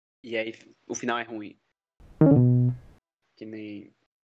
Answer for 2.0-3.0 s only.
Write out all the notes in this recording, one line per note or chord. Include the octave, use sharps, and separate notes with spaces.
D#3
C#4
D3
B2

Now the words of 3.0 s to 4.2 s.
Que nem.